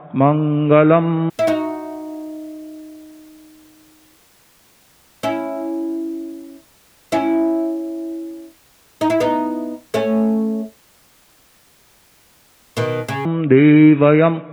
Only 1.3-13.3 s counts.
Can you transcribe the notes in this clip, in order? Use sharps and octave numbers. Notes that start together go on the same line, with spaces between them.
E4
D#4 F#4
C#4 E4
C#4 E4
D#4
E4
B3 D#4
A3 C#4
B2 D#3
C#3